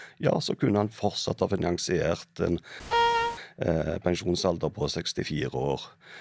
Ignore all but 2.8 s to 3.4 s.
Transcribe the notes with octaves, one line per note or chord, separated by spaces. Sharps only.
A#4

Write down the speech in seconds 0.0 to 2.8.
ja, så kunne han fortsatt ha finansiert en